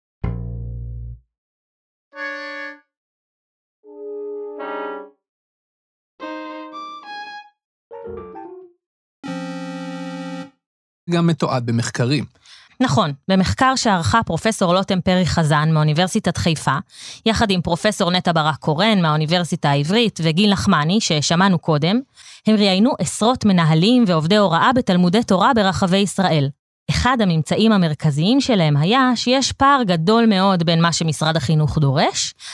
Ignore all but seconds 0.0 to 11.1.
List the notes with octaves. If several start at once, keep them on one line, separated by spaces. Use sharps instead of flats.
A#1 C3 F3
D4 C#5
D4 G#4
G3 C#4 D#4
D#4 C5
D6
G#5
A#4 C#5 A5 A#5
B1 E2 G#3 F#4 A4 A#4
F#3 F4 A4 D6
E4 G4 G5 A5
F4 F#4
F3 C4 C#4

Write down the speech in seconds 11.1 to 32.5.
גם מתועד במחקרים. נכון, במחקר שערכה פרופסור לוטם פרי חזן מאוניברסיטת חיפה, יחד עם פרופסור נטע ברק קורן מהאוניברסיטה העברית וגיל נחמני, ששמענו קודם, הם ראיינו עשרות מנהלים ועובדי הוראה בתלמודי תורה ברחבי ישראל. אחד הממצאים המרכזיים שלהם היה שיש פער גדול מאוד בין מה שמשרד החינוך דורש,